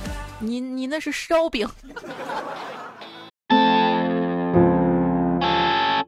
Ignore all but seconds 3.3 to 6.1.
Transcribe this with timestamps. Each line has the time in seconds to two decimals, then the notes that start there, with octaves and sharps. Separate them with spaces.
3.50 F2 A3 C4 A5
4.53 C#2 F3
5.41 C#4 A4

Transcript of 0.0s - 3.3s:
你你那是烧饼，